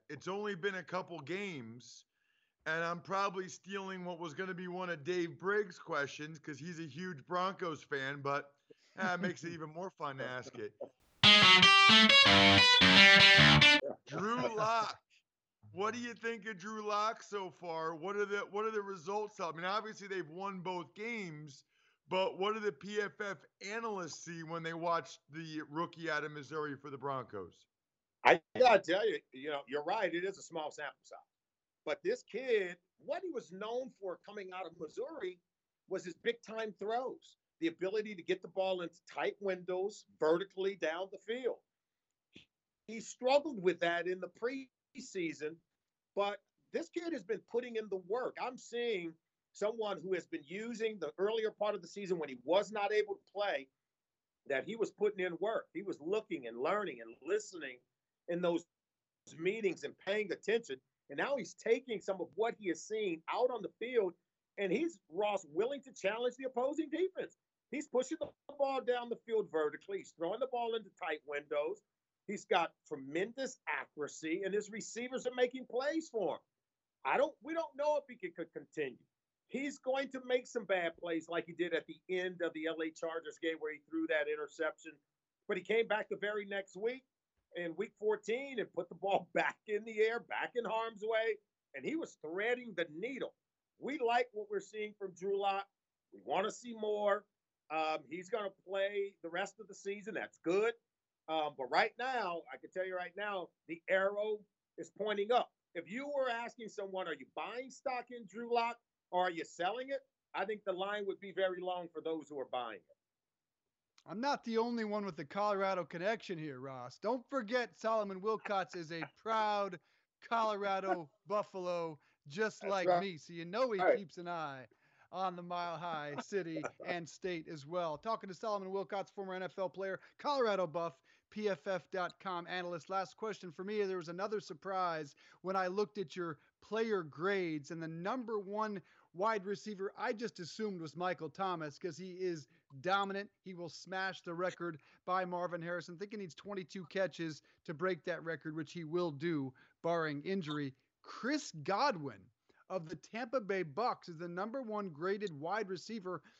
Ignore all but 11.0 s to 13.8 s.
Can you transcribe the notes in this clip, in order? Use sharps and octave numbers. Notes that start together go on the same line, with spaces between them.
G#3
F#3
G4
A3
C#5
G2
B4
F#2
G3
G3
D2
D4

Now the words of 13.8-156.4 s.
Drew Lock, what do you think of Drew Lock so far? What are the what are the results? I mean, obviously they've won both games, but what do the PFF analysts see when they watch the rookie out of Missouri for the Broncos? I gotta tell you, you know, you're right. It is a small sample size, but this kid, what he was known for coming out of Missouri, was his big time throws, the ability to get the ball into tight windows vertically down the field. He struggled with that in the preseason, but this kid has been putting in the work. I'm seeing someone who has been using the earlier part of the season when he was not able to play, that he was putting in work. He was looking and learning and listening in those meetings and paying attention. And now he's taking some of what he has seen out on the field, and he's Ross willing to challenge the opposing defense. He's pushing the ball down the field vertically. He's throwing the ball into tight windows. He's got tremendous accuracy, and his receivers are making plays for him. I don't. We don't know if he could continue. He's going to make some bad plays like he did at the end of the LA Chargers game where he threw that interception. But he came back the very next week in week 14 and put the ball back in the air, back in harm's way, and he was threading the needle. We like what we're seeing from Drew Lock. We want to see more. Um, he's going to play the rest of the season. That's good. Um, but right now, I can tell you right now, the arrow is pointing up. If you were asking someone, are you buying stock in Drew Lock or are you selling it? I think the line would be very long for those who are buying it. I'm not the only one with the Colorado connection here, Ross. Don't forget Solomon Wilcots is a proud Colorado Buffalo, just That's like right. me. So you know he right. keeps an eye on the Mile High City and State as well. Talking to Solomon Wilcots, former NFL player, Colorado Buff, PFF.com analyst. Last question for me. There was another surprise when I looked at your player grades, and the number one wide receiver I just assumed was Michael Thomas because he is dominant. He will smash the record by Marvin Harrison. I think he needs 22 catches to break that record, which he will do, barring injury. Chris Godwin of the Tampa Bay Bucks is the number one graded wide receiver.